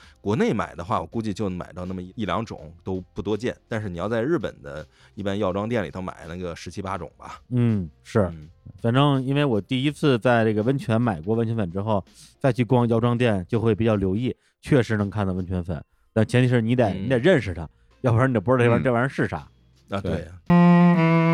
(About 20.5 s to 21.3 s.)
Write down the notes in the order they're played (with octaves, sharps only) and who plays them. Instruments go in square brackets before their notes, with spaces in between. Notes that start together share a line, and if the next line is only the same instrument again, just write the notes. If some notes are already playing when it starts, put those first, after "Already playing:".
Already playing: [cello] F3
E3